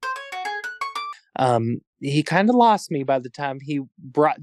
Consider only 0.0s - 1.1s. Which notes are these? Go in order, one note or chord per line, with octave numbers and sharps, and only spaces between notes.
C5
C#5
F#4
G#4
F#6
C#6
D6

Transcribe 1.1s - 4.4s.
Um, he kind of lost me by the time he brought